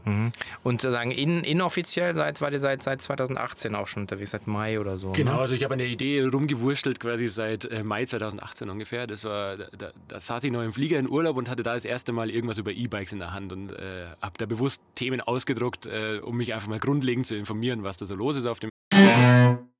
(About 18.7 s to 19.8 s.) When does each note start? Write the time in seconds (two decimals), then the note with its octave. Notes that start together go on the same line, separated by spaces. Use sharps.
18.93 G3
19.04 A#2
19.15 B2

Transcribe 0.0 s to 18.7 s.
Mhm. Und sozusagen in, inoffiziell seid, war ihr seit, seit 2018 auch schon unterwegs, seit Mai oder so? Genau, ne? also ich habe eine Idee rumgewurschtelt quasi seit äh, Mai 2018 ungefähr. Das war, da, da, saß ich noch im Flieger in Urlaub und hatte da das erste Mal irgendwas über E-Bikes in der Hand und äh, habe da bewusst Themen ausgedruckt, äh, um mich einfach mal grundlegend zu informieren, was da so los ist auf dem